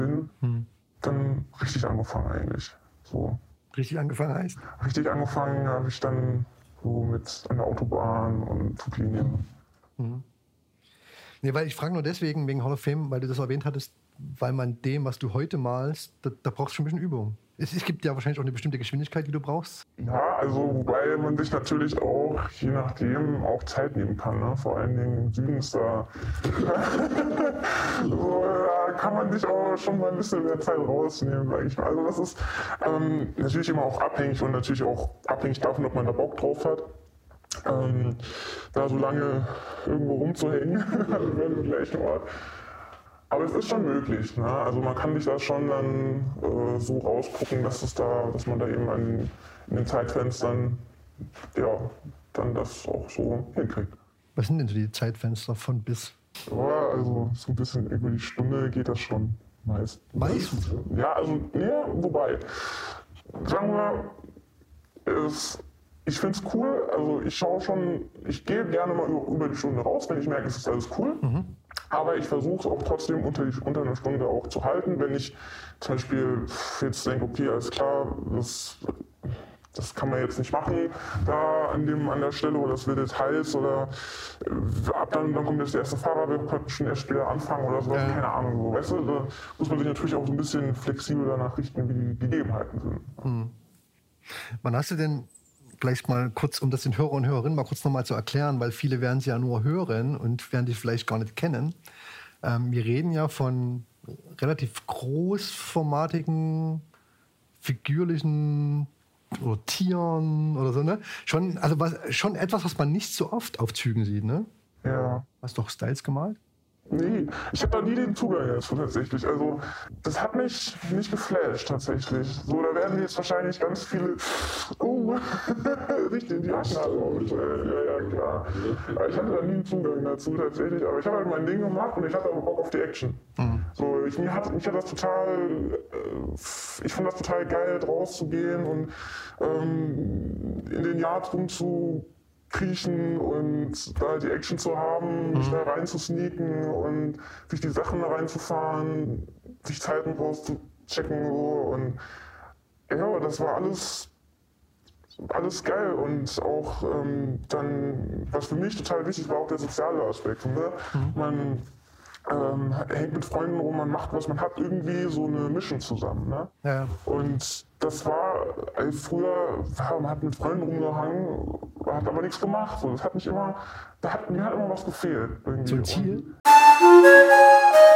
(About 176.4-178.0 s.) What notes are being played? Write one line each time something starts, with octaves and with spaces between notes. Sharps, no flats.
A5
F4
C#5
G#5
D#5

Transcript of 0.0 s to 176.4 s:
bin, mhm. dann richtig angefangen eigentlich. So. Richtig angefangen heißt? Richtig angefangen habe ich dann so mit an der Autobahn und Fluglinien. Mhm. Nee, weil ich frage nur deswegen, wegen Hall of Fame, weil du das erwähnt hattest, weil man dem, was du heute malst, da, da brauchst du schon ein bisschen Übung. Es, es, gibt ja wahrscheinlich auch eine bestimmte Geschwindigkeit, die du brauchst. Ja, also wobei man sich natürlich auch, je nachdem, auch Zeit nehmen kann. Ne? Vor allen Dingen im Süden ist da, so, da kann man sich auch schon mal ein bisschen mehr Zeit rausnehmen, sage ich mal. Also das ist ähm, natürlich immer auch abhängig und natürlich auch abhängig davon, ob man da Bock drauf hat ähm, da so lange irgendwo rumzuhängen an dem gleichen Ort. Aber es ist schon möglich. Ne? Also man kann sich das schon dann äh, so rausgucken, dass es da, dass man da eben an, in den Zeitfenstern ja, dann das auch so hinkriegt. Was sind denn so die Zeitfenster von bis? Ja, also so ein bisschen über die Stunde geht das schon meist. Meistens? Ja, also, ja, wobei, sagen wir, es ich finde es cool. Also ich schaue schon, ich gehe gerne mal über die Stunde raus, wenn ich merke, es ist alles cool. Mhm. Aber ich versuche es auch trotzdem unter, die, unter einer Stunde auch zu halten. Wenn ich zum Beispiel jetzt denke, okay, alles klar, das, das kann man jetzt nicht machen, da an, dem, an der Stelle oder das wird Details oder äh, ab dann, dann kommt jetzt der erste Fahrer, wir könnten schon erst später anfangen oder so, ja. keine Ahnung. So. Weißt du, da muss man sich natürlich auch so ein bisschen flexibel danach richten, wie die Gegebenheiten sind. Mhm. Wann hast du denn vielleicht mal kurz, um das den Hörer und Hörerinnen mal kurz nochmal zu erklären, weil viele werden sie ja nur hören und werden dich vielleicht gar nicht kennen. Ähm, wir reden ja von relativ großformatigen, figürlichen oder Tieren oder so, ne? Schon, also was, schon etwas, was man nicht so oft auf Zügen sieht, ne? Ja. Hast du auch Styles gemalt? Nee, ich habe da nie den Zugang dazu tatsächlich. Also das hat mich nicht geflasht tatsächlich. So, da werden jetzt wahrscheinlich ganz viele oh, richtig in die äh, ja, ja, klar. Aber ich hatte da nie einen Zugang dazu tatsächlich, aber ich habe halt mein Ding gemacht und ich hatte aber Bock auf die Action. Mhm. So, ich, mir hat, mich hat das total, äh, ich fand das total geil, rauszugehen und ähm, in den Yards rumzu kriechen und da die Action zu haben, mhm. schnell reinzusneaken und sich die Sachen reinzufahren, sich Zeiten rauszuchecken so und ja, das war alles alles geil und auch ähm, dann, was für mich total wichtig war, auch der soziale Aspekt. Ne? Mhm. Man ähm, hängt mit Freunden rum, man macht was, man hat irgendwie so eine Mission zusammen. Ne? Ja. Und das war, also früher, man hat mit Freunden rumgehangen, hat aber nichts gemacht. So. Das hat mich immer, da hat, mir hat immer was gefehlt. Irgendwie. So ein Ziel?